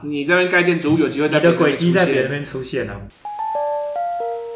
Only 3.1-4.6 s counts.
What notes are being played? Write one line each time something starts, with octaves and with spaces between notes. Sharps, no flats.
G#5
A5
D5
F5
A#4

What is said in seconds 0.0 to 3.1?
你这边盖建筑物有机会在你的轨迹在别人那边出现啊。